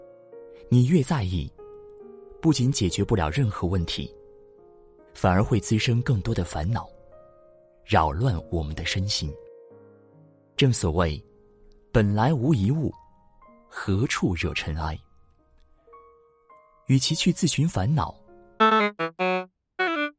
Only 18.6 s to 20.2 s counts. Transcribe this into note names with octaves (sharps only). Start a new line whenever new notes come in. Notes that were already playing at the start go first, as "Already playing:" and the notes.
A3
A3
G#3
E3
F#3
F#4
E4
D4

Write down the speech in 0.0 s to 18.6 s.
你越在意，不仅解决不了任何问题，反而会滋生更多的烦恼，扰乱我们的身心。正所谓，本来无一物，何处惹尘埃？与其去自寻烦恼，